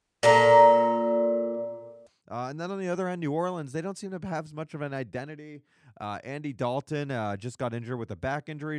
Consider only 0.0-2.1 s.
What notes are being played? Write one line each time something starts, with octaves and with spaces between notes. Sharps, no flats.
A#2 A4 A#5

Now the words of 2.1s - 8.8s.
Uh, and then on the other end, New Orleans, they don't seem to have as much of an identity. Uh, Andy Dalton uh, just got injured with a back injury.